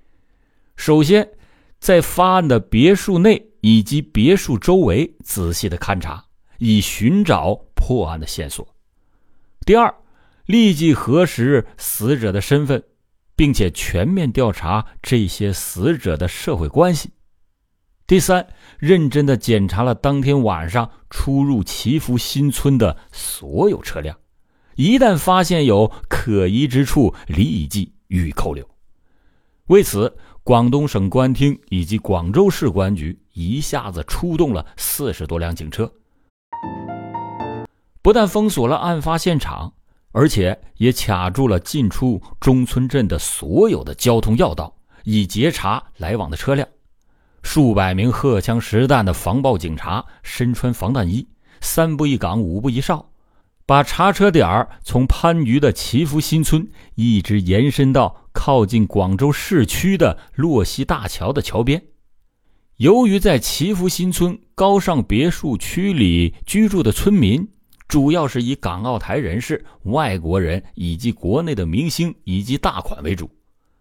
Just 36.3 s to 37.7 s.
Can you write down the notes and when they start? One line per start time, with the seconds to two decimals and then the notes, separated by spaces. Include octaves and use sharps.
36.53 A#5
36.63 A2 E3 G3 C4 A5
36.88 F5
37.14 A#5
37.40 A#2 A3 D4 A5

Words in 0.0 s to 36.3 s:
首先。在发案的别墅内以及别墅周围仔细的勘查，以寻找破案的线索。第二，立即核实死者的身份，并且全面调查这些死者的社会关系。第三，认真的检查了当天晚上出入祈福新村的所有车辆，一旦发现有可疑之处，立即予以扣留。为此。广东省公安厅以及广州市公安局一下子出动了四十多辆警车，